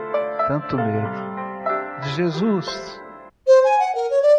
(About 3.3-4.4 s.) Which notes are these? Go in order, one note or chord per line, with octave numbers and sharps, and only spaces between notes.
C5
G#5
F#5
A#4
C#5
D5